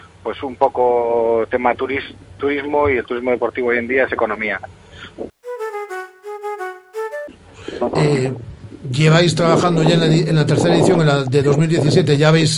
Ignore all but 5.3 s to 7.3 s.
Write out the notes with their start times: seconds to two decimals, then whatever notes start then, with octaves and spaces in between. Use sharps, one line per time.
5.45 B4
5.58 A4
5.71 G#4
5.89 F#4
6.24 G#4
6.42 G#4
6.58 F#4
6.95 A4
7.12 D5